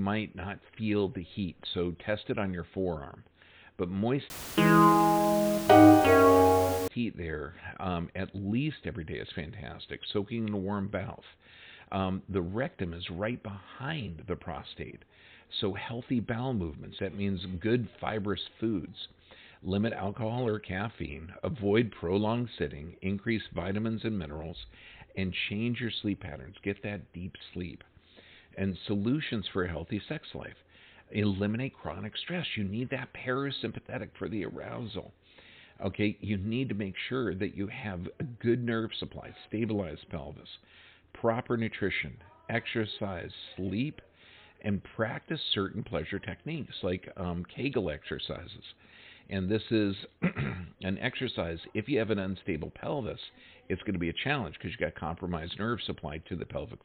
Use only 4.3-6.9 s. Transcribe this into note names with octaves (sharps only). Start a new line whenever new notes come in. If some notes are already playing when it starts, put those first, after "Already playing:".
E3 G#3
G#2 G4 D#5 F#5
F#2 C#4